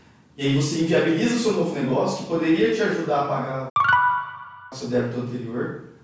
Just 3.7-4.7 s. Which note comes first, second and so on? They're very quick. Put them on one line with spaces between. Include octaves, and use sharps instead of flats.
D6 C#6 F6 F#6 B5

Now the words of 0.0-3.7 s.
e aí você inviabiliza o seu novo negócio que poderia te ajudar a pagar o